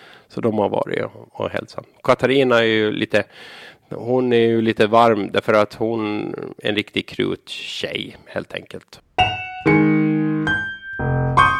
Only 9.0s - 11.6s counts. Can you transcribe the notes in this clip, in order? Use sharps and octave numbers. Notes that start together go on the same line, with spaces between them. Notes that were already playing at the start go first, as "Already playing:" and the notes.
F#5 E7 F7
D#3 G#3 C#7
G6
F1
C6 C#6 D#6 G6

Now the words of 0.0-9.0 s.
Så de har varit och hälsat. Katarina är ju lite hon är ju lite varm därför att hon är en riktig kruttjej helt enkelt.